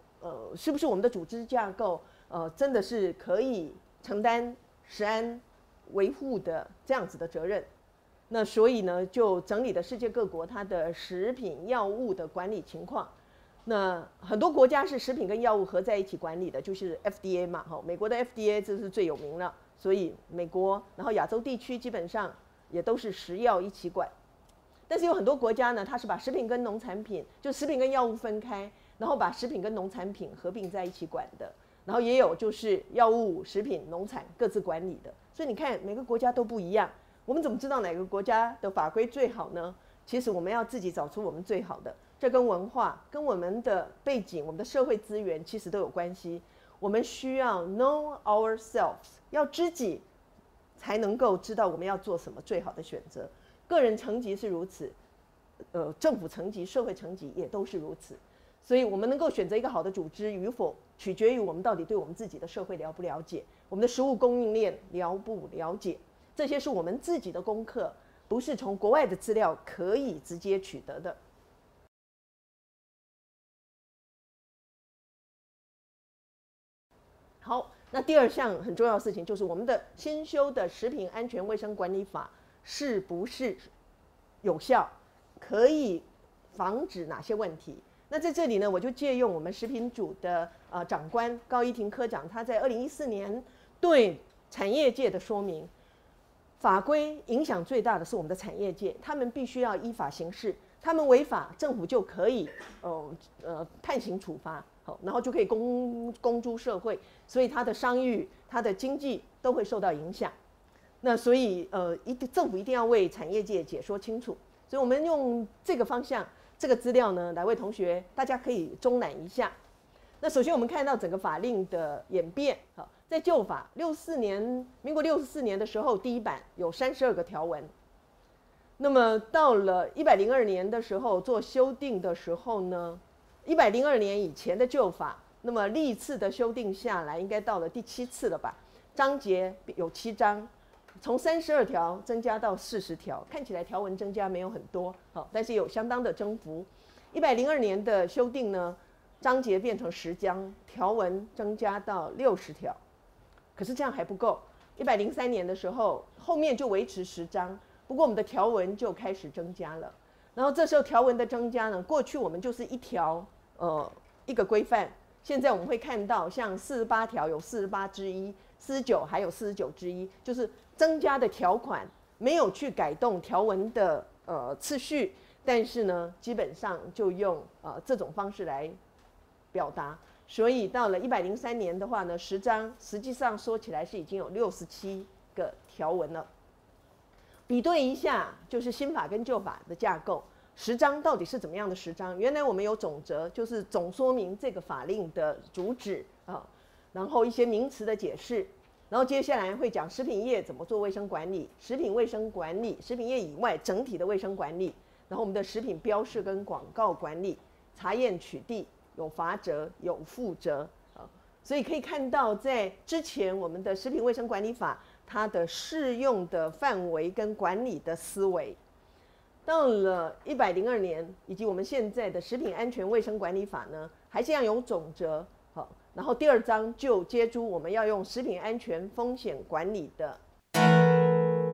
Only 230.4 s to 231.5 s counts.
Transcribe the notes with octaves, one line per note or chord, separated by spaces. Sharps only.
E3 A3 E4 A#4 F#5